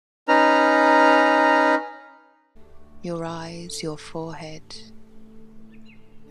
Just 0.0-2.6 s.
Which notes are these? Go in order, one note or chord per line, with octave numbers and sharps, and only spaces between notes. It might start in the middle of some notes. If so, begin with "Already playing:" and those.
C#4 D#4 B4 A#5 F6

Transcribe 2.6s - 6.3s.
your eyes, your forehead.